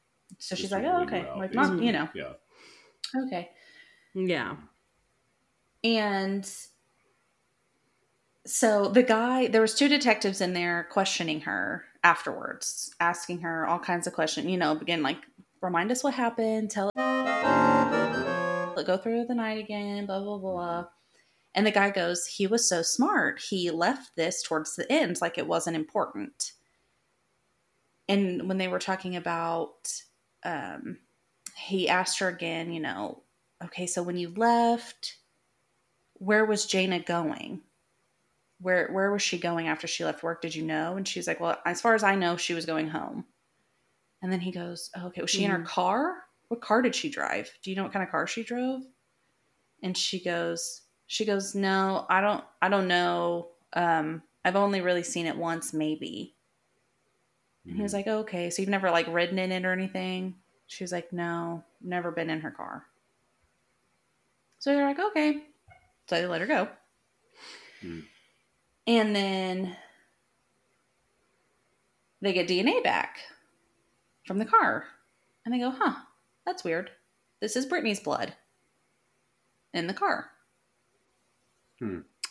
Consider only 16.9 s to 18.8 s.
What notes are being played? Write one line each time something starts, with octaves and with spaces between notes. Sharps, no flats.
C4 D#5
A3 D#5 F5 E6
D#2 A2 C#4 D4 C5 A#5
D#2 E3 A#4 D5 E6
F2 C3 E6 G6
F3 C#5